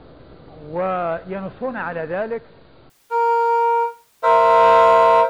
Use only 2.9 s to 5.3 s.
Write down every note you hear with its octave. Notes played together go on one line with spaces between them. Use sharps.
A#4
A#4 C5 E5